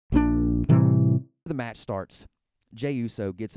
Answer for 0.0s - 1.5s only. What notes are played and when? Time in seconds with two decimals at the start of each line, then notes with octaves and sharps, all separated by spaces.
0.12 A#1 A#2 D#3 D4
0.69 A2 C3 E3 G3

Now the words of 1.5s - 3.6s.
the match starts, Jey Uso gets